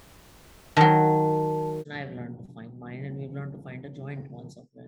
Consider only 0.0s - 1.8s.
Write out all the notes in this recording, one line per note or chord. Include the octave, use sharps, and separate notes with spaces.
D#3 F#3 A5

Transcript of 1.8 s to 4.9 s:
And I've learned to find mine, and we've learned to find a joint one somewhere